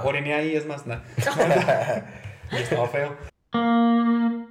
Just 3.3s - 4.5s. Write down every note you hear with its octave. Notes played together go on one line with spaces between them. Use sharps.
A#3